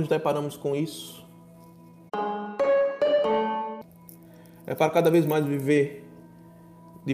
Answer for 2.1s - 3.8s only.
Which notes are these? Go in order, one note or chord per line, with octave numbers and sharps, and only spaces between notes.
G#3
C#5
D5
A3